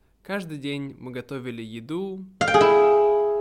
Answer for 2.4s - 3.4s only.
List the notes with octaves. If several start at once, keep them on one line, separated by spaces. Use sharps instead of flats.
F5
G5
G#4
E4